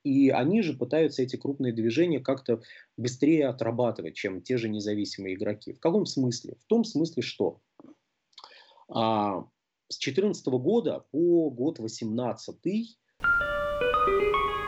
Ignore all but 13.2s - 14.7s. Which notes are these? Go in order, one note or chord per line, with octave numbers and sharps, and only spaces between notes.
F6
D5
B4
D#6
G4
G#4
C#6
G#4